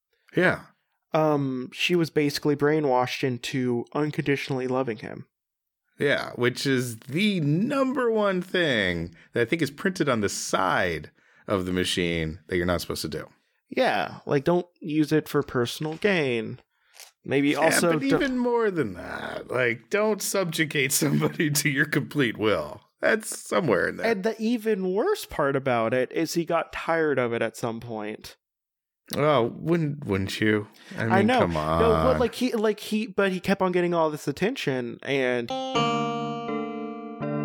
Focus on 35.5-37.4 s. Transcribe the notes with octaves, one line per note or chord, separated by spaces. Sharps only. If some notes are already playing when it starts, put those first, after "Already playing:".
Already playing: C4
D3 A3 A#3 D4
A3 D4 A4
D3 A3 D4 A4 D5